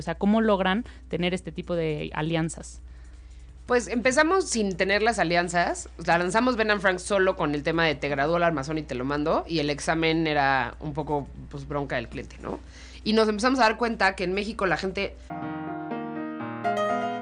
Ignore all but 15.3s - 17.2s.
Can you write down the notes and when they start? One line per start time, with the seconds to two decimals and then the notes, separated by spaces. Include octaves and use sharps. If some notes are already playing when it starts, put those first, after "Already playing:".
Already playing: F2 D#3 F5
15.42 D#3
15.67 F4
15.91 A#3
16.15 D#4
16.40 A#2
16.64 G#3 F5
16.77 D#5
16.89 B3 F5
17.01 F5